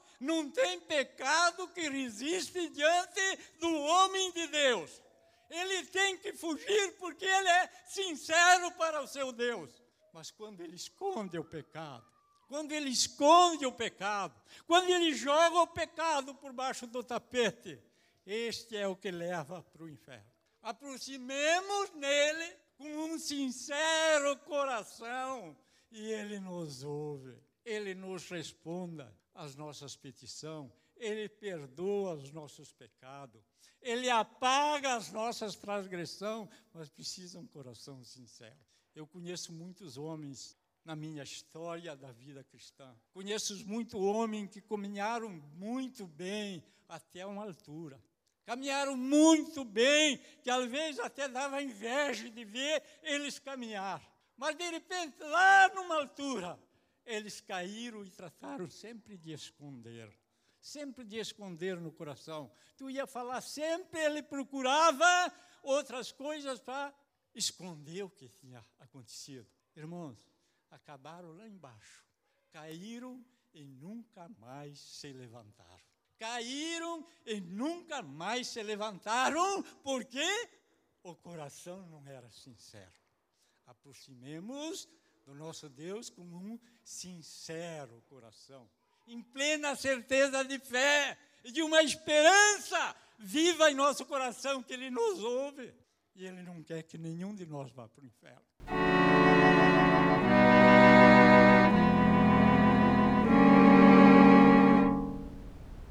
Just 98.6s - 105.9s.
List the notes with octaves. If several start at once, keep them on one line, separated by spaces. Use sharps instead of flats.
D3 F3 A3 C#4 F#4
B2 G3 B3 D#4
F2 C3 F3 G#3 B3
D3 G3 A#3 C#4